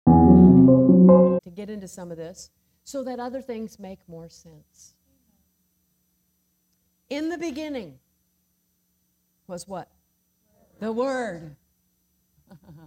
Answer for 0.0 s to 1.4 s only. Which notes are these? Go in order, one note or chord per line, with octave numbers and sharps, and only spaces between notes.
E2
F#3
C3
C5
F#3
C5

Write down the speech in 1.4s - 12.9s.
to get into some of this so that other things make more sense. In the beginning was what? The word.